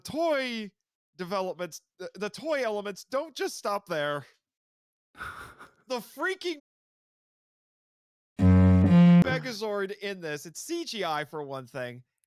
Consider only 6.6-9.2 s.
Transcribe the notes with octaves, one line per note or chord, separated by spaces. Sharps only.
F#2
F3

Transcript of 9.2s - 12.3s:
Megazord in this, it's CGI for one thing.